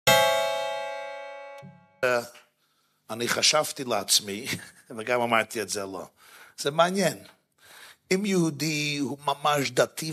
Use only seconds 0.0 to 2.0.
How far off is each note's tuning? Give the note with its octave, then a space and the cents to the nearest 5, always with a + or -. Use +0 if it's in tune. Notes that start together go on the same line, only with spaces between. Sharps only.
C#4 +15 C5 +10 E5 +0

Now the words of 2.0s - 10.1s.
uh, אני חשבתי לעצמי, וגם אמרתי את זה לא, זה מעניין. אם יהודי הוא ממש דתי